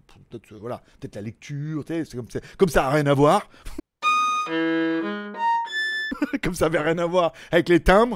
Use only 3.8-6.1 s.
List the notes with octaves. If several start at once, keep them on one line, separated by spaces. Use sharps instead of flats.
D#6
E3
G#3
A#5
A6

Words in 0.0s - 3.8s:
Peut-être euh, voilà, peut-être la lecture, c'est comme ça, comme ça a rien à voir,